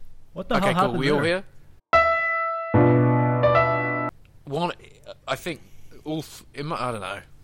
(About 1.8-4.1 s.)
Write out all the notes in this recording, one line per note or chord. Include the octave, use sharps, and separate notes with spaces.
E5
B2 B3 D4 F4
D5
E5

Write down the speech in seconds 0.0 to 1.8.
What the okay, hell cool. happened We all here.